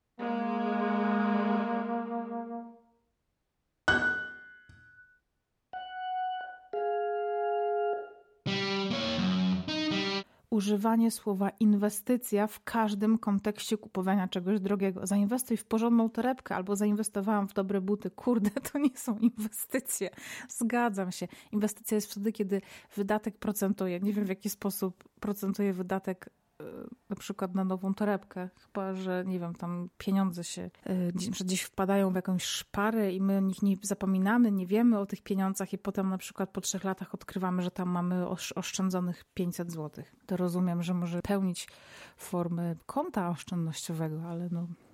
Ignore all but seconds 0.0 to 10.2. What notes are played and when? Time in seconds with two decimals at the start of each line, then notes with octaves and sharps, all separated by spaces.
0.20 G#3 A#3
3.88 F#6
5.73 F#5
6.73 G#4 F5
8.47 G3
8.91 A#3 C#5
9.18 F#2
9.68 D#4
9.91 G3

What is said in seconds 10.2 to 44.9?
używanie słowa inwestycja w każdym kontekście kupowania czegoś drogiego. Zainwestuj w porządną torebkę albo zainwestowałam w dobre buty. Kurde, to nie są inwestycje. Zgadzam się. Inwestycja jest wtedy, kiedy wydatek procentuje. Nie wiem w jaki sposób procentuje wydatek na przykład na nową torebkę. Chyba, że nie wiem, tam pieniądze się że gdzieś wpadają w jakąś szparę i my o nich nie zapominamy, nie wiemy o tych pieniądzach i potem na przykład po trzech latach odkrywamy, że tam mamy oszczędzonych 500 zł. To rozumiem, że może pełnić formę konta oszczędnościowego, ale no,